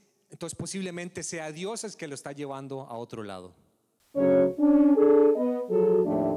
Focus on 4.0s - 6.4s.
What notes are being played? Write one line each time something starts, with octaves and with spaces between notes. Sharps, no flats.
D2 C#3 F#3 C#4 C#5
C#4 D4
D4 G#4 A4
B3 D#5
F3 F#3 F#4 G#4 A4
D#2 A2 C3 F3 A3 D4